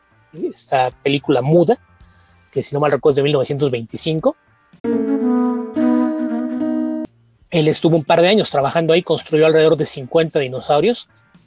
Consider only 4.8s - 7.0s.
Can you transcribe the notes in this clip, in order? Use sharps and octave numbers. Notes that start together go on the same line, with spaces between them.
A#3 D4
A3 C#4
C#4
B3
B3 D#4
B3
A#3
B3
B3
D#4